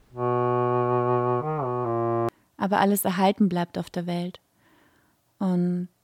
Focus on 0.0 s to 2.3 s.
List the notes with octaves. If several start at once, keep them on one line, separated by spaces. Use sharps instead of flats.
B2
D#3
B2
A#2